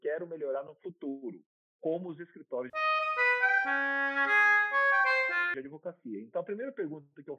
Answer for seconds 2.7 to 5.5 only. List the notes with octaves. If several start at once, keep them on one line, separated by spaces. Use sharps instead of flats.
D#5
D#6
B4
G5
C#4
G#4
C#5
G5
C5
F4